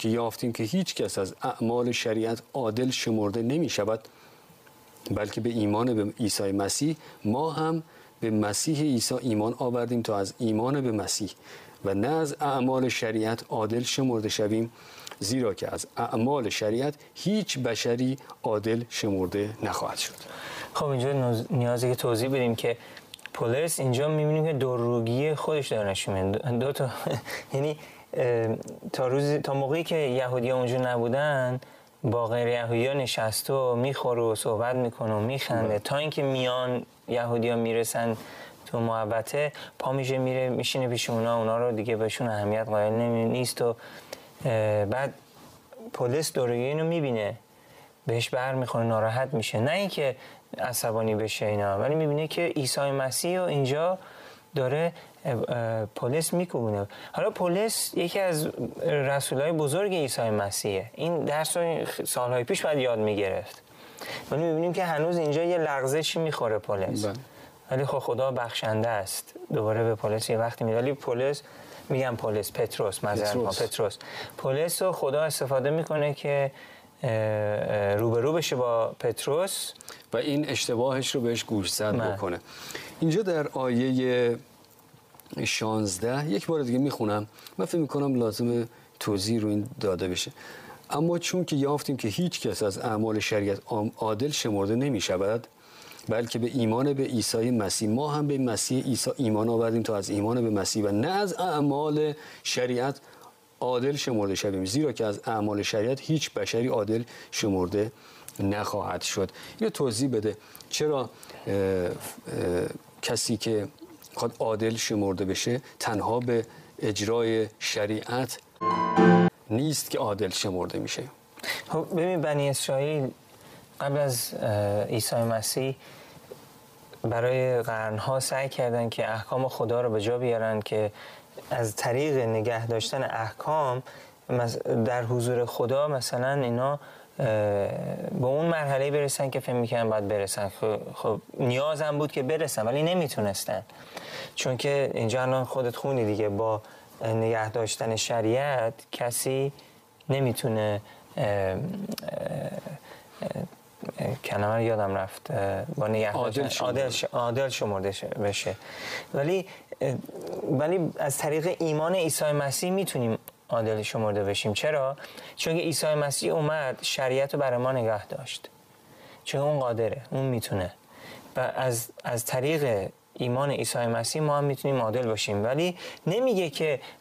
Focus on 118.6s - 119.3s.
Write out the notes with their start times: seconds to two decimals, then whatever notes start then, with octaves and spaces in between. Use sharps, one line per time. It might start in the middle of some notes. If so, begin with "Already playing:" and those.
Already playing: A2 F3 A3 C6
118.71 B5
118.96 A2 F3 A3 G5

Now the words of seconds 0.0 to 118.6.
که یافتیم که هیچ کس از اعمال شریعت عادل شمرده نمی شود بلکه به ایمان به عیسی مسیح ما هم به مسیح عیسی ایمان آوردیم تا از ایمان به مسیح و نه از اعمال شریعت عادل شمرده شویم زیرا که از اعمال شریعت هیچ بشری عادل شمرده نخواهد شد. خب اینجا نیازی که توضیح بدیم که پولس اینجا می‌بینیم که دوروگی خودش داره نشون دو تا یعنی تا روز تا موقعی که یهودی اونجا نبودن با غیر یهودی ها نشسته و می‌خوره و صحبت می‌کنه و میخنده. تا اینکه میان یهودی ها می‌رسن تو محبته پا میشه میره میشینه پیش اونا. اونا رو دیگه بهشون اهمیت قائل نیست و بعد پلیس دوره اینو می‌بینه. بهش بر می‌خوره ناراحت میشه. نه اینکه عصبانی بشه اینا. ولی می‌بینه که عیسی مسیح و اینجا داره پلیس میکوبونه. حالا پلیس یکی از رسولای بزرگ عیسی مسیحه. این درس رو سالهای پیش باید یاد می‌گرفت. ولی می‌بینیم که هنوز اینجا یه لغزشی می‌خوره پلیس بله. ولی خب خدا بخشنده است. دوباره به پلیس یه وقتی میده ولی پلیس میگم پلیس پتروس پتروس. پتروس. پلیس رو خدا استفاده می‌کنه که روبرو بشه با پتروس. و این اشتباهش رو بهش گوش زد بله. بکنه. اینجا در آیه 16 یک بار دیگه می‌خونم. من فکر می‌کنم لازم توضیح رو این داده بشه. اما چون که یافتیم که هیچ کس از اعمال شریعت عادل شمرده نمی شود بلکه به ایمان به عیسی مسیح ما هم به مسیح عیسی ایمان آوردیم تا از ایمان به مسیح و نه از اعمال شریعت عادل شمرده شویم. زیرا که از اعمال شریعت هیچ بشری عادل شمرده نخواهد شد. اینو توضیح بده. چرا کسی که خواهد عادل شمرده بشه تنها به اجرای شریعت